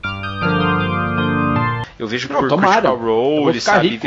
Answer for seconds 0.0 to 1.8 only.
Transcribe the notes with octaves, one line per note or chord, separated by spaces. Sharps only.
G2 D6 F6
D#6 G6
D3 F3 A#3 D4 D6 F6
C6 D#6
G2 D6 F6
D3 F3 A#3 D4 D#6 G6
A#2 A5 C6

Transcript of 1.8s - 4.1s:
Eu vejo Não, por tomara. Critical Role, sabe? rico.